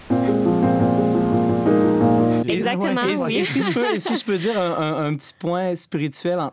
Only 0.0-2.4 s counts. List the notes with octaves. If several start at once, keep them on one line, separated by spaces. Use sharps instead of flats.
A#2 C4
G#3
F3
A#2 C4
A#2
G#3
F3
A#2
A#2
G#3 A#3 D#4
F3
A#2
A#2